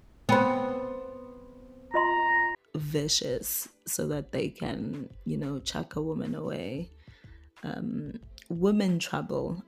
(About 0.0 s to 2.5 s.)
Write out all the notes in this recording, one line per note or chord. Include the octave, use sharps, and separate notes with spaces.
B3 C4 G5 B5
F4 D#5 A#5 C6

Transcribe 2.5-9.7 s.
vicious so that they can, you know, chuck a woman away. Um, women trouble.